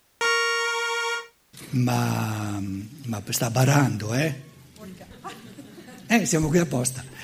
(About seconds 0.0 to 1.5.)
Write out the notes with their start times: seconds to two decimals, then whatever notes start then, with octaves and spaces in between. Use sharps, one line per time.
0.21 A#4 C#6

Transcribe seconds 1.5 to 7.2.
ma, ma sta barando, eh? Eh, siamo qui apposta.